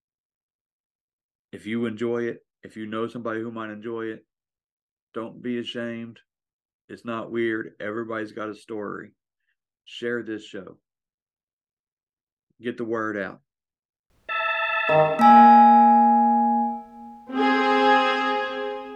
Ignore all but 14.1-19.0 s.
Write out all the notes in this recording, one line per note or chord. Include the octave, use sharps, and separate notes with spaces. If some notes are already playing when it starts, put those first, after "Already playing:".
E5 A5
D#3
A#3 G#5
C4 G#4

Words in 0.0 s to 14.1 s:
If you enjoy it, if you know somebody who might enjoy it, don't be ashamed. It's not weird. Everybody's got a story. Share this show. Get the word out.